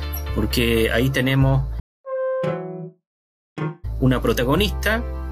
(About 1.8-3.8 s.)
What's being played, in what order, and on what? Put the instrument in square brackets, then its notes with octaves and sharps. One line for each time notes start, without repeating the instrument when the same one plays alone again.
[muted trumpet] C5
[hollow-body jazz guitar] E3 F#3
D#3 F3